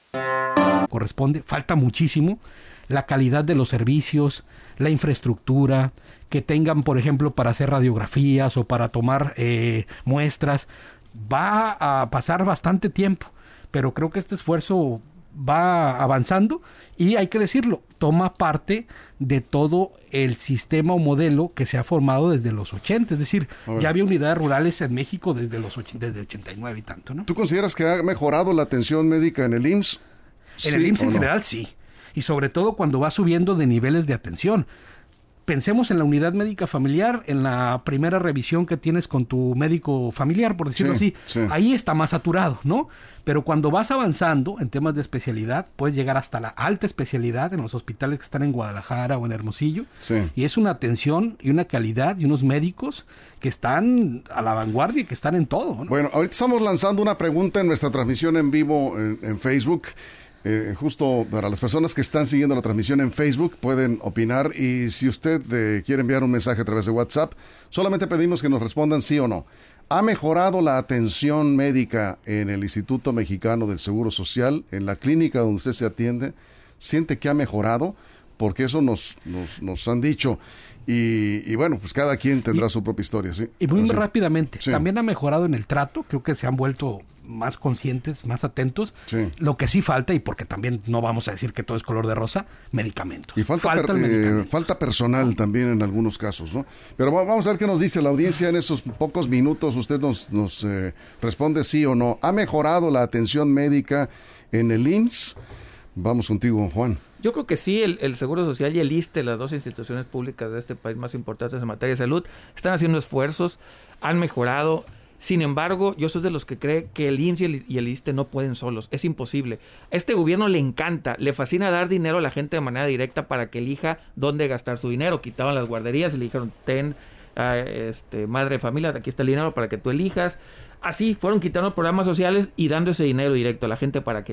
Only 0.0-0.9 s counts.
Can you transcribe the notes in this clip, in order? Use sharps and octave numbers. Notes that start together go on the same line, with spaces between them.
C3
F#2 A2 D4